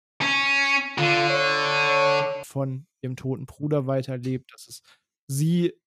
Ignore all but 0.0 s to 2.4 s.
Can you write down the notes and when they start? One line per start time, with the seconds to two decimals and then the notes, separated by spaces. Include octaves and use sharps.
0.22 C#4
0.98 D3 F4
1.30 C#5